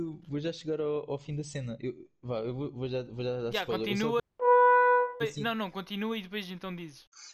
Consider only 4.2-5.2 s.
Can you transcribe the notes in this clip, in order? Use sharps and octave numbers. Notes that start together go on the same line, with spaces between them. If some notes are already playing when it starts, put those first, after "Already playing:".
B4